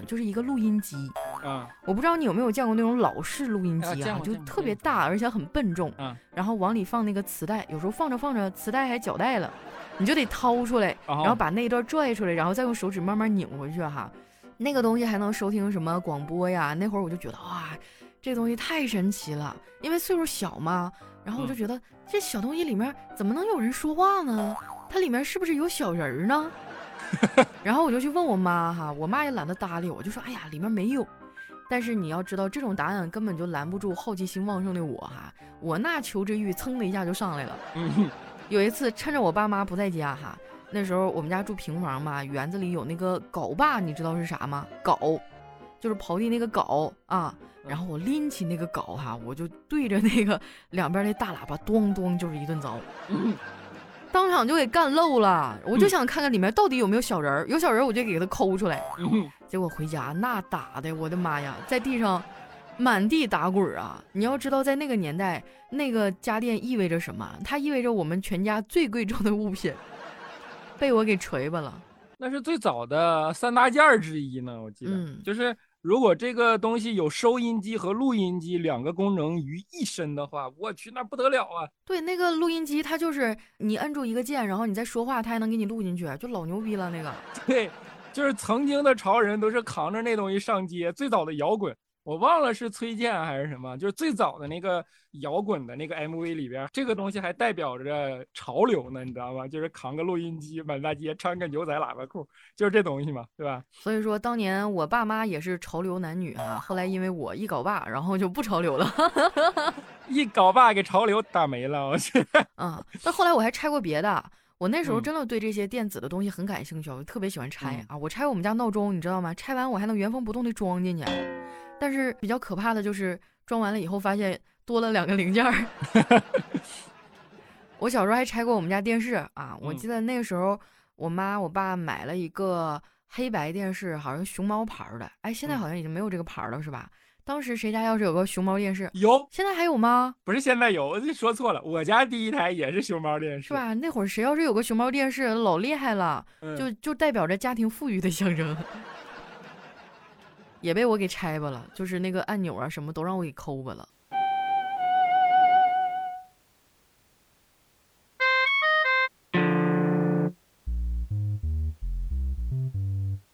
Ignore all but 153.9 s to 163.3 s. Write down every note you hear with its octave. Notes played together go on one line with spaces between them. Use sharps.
G5
F#5
C5
C#6
D#5
C5
D3 F3
A#1
G#2
D#2
F1
C2
A#1
C3
G2